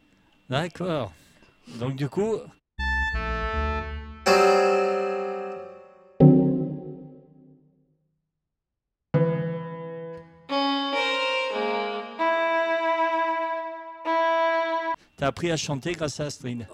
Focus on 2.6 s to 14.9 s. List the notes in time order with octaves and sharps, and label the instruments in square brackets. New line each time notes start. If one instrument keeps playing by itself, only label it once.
[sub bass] C2 [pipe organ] A5
[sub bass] A#1 [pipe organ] A3
[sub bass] D2
[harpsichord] F#3 G3 C4 G4 G#4 C5
[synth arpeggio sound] D3 D#3 F#3 C4
[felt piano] E3
[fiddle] C#4
A#4 C5
G#3 A#3
[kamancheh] E4
E4